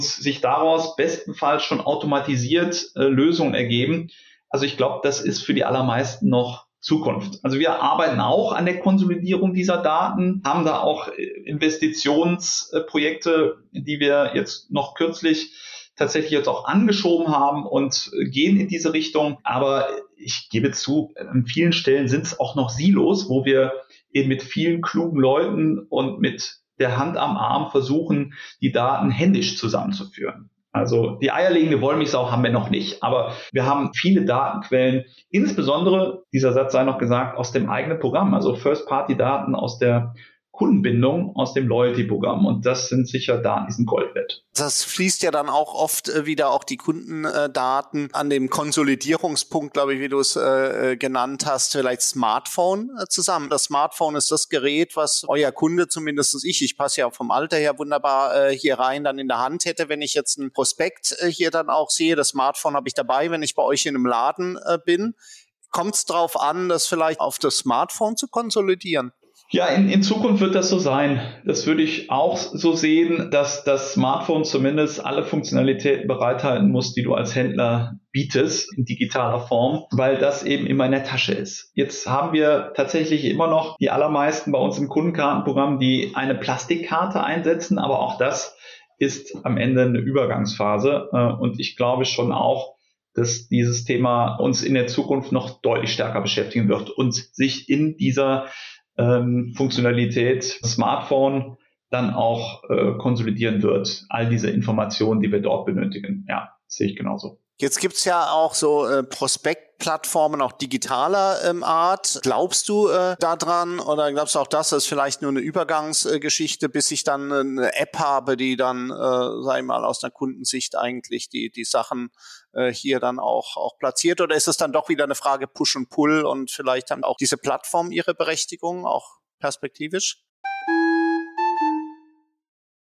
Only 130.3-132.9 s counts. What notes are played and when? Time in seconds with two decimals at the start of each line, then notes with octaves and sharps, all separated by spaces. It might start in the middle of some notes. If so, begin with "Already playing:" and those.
130.45 G5
130.67 E4 G#5
131.38 F4 A5
131.56 D#4 A5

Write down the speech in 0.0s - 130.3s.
sich daraus bestenfalls schon automatisiert äh, Lösungen ergeben. Also ich glaube, das ist für die allermeisten noch Zukunft. Also wir arbeiten auch an der Konsolidierung dieser Daten, haben da auch äh, Investitionsprojekte, die wir jetzt noch kürzlich tatsächlich jetzt auch angeschoben haben und äh, gehen in diese Richtung. Aber ich gebe zu, an vielen Stellen sind es auch noch Silos, wo wir eben mit vielen klugen Leuten und mit der Hand am Arm versuchen, die Daten händisch zusammenzuführen. Also die eierlegende Wollmilchsau haben wir noch nicht, aber wir haben viele Datenquellen, insbesondere, dieser Satz sei noch gesagt, aus dem eigenen Programm, also First-Party-Daten aus der Kundenbindung aus dem Loyalty-Programm. Und das sind sicher Daten, die sind Gold. Das fließt ja dann auch oft äh, wieder auch die Kundendaten an dem Konsolidierungspunkt, glaube ich, wie du es äh, äh, genannt hast, vielleicht Smartphone äh, zusammen. Das Smartphone ist das Gerät, was euer Kunde, zumindest ich, ich passe ja vom Alter her wunderbar äh, hier rein, dann in der Hand hätte, wenn ich jetzt ein Prospekt äh, hier dann auch sehe. Das Smartphone habe ich dabei, wenn ich bei euch in einem Laden bin. Kommt es darauf an, das vielleicht auf das Smartphone zu konsolidieren? Ja, in, in Zukunft wird das so sein. Das würde ich auch so sehen, dass das Smartphone zumindest alle Funktionalitäten bereithalten muss, die du als Händler bietest in digitaler Form, weil das eben immer in der Tasche ist. Jetzt haben wir tatsächlich immer noch die allermeisten bei uns im Kundenkartenprogramm, die eine Plastikkarte einsetzen, aber auch das ist am Ende eine Übergangsphase. Äh, und ich glaube schon auch, dass dieses Thema uns in der Zukunft noch deutlich stärker beschäftigen wird und sich in dieser ähm, Funktionalität Smartphone dann auch äh, konsolidieren wird. All diese Informationen, die wir dort benötigen. Ja, sehe ich genauso. Jetzt gibt's ja auch so äh, Prospektplattformen, auch digitaler ähm, Art. Glaubst du äh, daran oder glaubst du auch, das ist vielleicht nur eine Übergangsgeschichte, bis ich dann eine App habe, die dann, äh, sag ich mal, aus einer Kundensicht eigentlich die, die Sachen äh, hier dann auch, auch platziert? Oder ist es dann doch wieder eine Frage Push und Pull und vielleicht haben auch diese Plattformen ihre Berechtigung, auch perspektivisch?